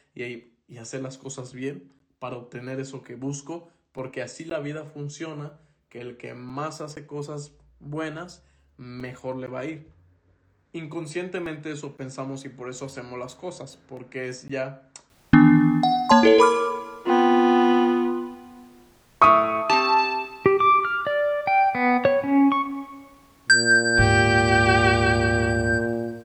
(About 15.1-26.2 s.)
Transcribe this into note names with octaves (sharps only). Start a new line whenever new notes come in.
D#3 E3 B3 D4
F#5
A#3 C#5 A5 C6
E4 A4 C#5
A#4 B5 D6 F6
B3 C4 F4 G5
A2 E5 C#6 D#6
C4 G4 A5
G4
D6
F6
D5
G5
B3
C#5
C#4
C#6
A#2 G6
D2 G#2 G4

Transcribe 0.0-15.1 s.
y, y hacer las cosas bien para obtener eso que busco, porque así la vida funciona, que el que más hace cosas buenas, mejor le va a ir. Inconscientemente eso pensamos y por eso hacemos las cosas, porque es ya